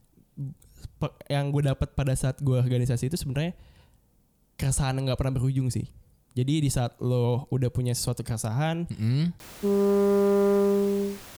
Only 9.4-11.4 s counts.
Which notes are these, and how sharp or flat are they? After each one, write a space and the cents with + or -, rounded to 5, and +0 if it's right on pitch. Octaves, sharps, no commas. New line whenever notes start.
G3 +35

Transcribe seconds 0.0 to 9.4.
pe- yang gue dapat pada saat gue organisasi itu sebenarnya keresahan nggak pernah berujung sih. Jadi di saat lo udah punya sesuatu keresahan, Mm-mm.